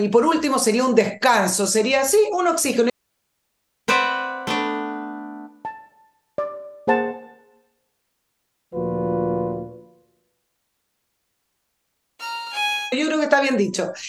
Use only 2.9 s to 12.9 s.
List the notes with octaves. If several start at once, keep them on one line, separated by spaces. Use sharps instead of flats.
C4 B4 C5 D5 E5 F#5
A3 B3 D4
A5
D5
A#3 G#4 C5 F#5 A5
D2 A#2 F3 F4 F#4 B4
A#5 F6
G#5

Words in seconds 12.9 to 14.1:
Yo creo que está bien dicho,